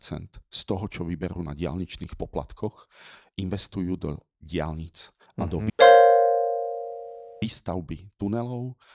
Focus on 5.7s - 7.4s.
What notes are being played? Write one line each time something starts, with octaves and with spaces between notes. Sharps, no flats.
A#4 C5 C#5 F5 C6 G6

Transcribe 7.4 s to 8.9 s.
výstavby tunelov,